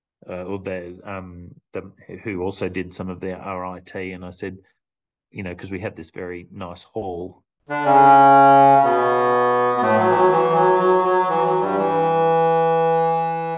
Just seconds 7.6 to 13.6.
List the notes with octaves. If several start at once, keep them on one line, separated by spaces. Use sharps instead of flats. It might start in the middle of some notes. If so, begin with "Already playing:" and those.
D3 D4
C#3 C#4
B2 B3
B3
A2 A3
F#3
E3
F#3
E3
F#3
F#3
F#3
F#3
E3
F#3
G2 G3
E3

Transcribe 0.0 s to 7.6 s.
uh, or the um, the who also did some of their RIT, and I said, you know, because we had this very nice hall,